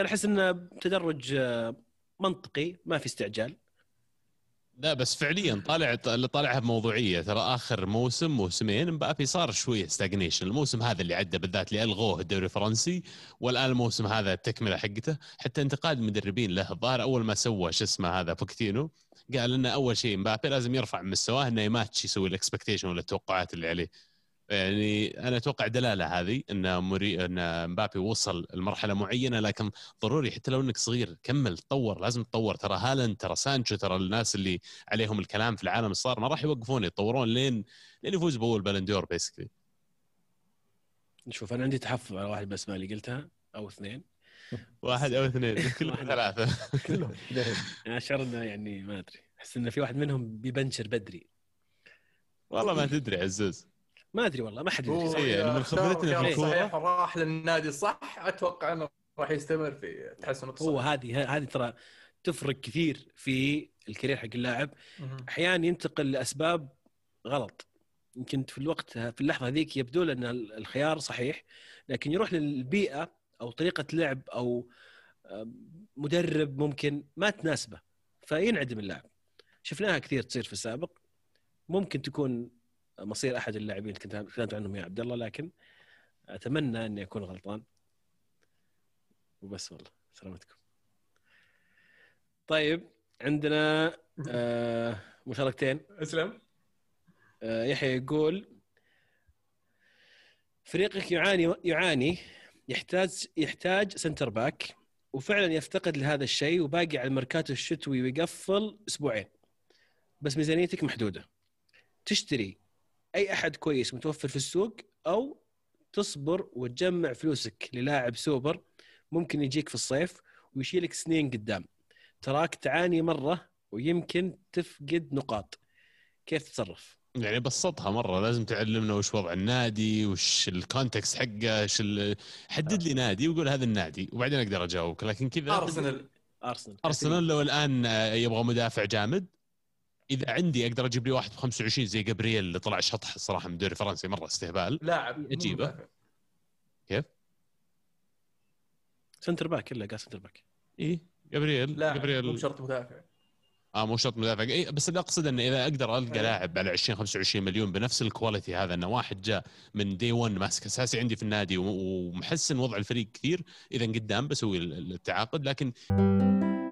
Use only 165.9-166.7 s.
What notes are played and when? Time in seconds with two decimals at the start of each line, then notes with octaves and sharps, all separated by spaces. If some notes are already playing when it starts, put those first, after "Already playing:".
Already playing: G2
165.98 G3
166.20 C4
166.41 E4